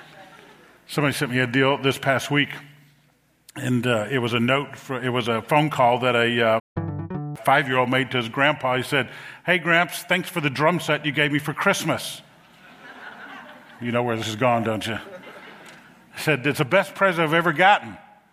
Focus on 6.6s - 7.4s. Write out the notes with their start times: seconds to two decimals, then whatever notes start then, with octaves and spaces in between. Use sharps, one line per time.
6.77 G2 D3 E3
6.88 D3
6.99 E3
7.10 F#3
7.14 D3